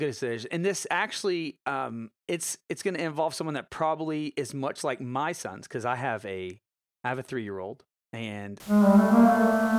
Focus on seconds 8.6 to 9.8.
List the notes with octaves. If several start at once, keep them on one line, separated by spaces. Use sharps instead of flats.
G#3
G3
A3
A#3
A3